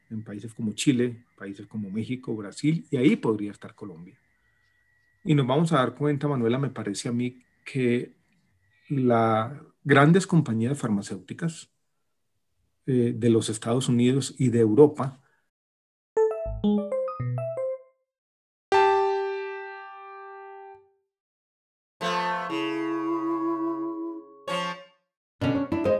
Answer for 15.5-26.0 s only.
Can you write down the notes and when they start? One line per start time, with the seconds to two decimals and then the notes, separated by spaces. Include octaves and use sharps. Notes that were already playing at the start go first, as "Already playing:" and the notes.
16.17 A4
16.31 E5
16.46 G#1
16.64 G#3
16.78 D5
16.92 C5
17.08 D#6
17.20 B2
17.38 E5
17.57 C5
18.72 G4 A5
22.01 F3 A3 B3
22.50 C#3 E4
24.48 F3 C#4 C#5
25.41 B2 D3 C#4 D4
25.55 C#5
25.72 D4 E4
25.85 G#3 C5 D#5